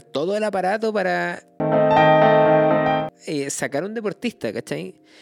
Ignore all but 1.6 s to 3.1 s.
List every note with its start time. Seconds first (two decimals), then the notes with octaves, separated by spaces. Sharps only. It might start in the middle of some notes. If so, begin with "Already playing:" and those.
Already playing: D#3 A3 C4 D#4
1.72 A3 C4 D#4
1.91 A5
1.96 D#3 D#5 G5
2.22 A3 C4 D#4
2.46 D#3
2.70 A3 C4 D#4
2.86 G5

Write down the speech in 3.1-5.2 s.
eh, sacar a un deportista, ¿cachai?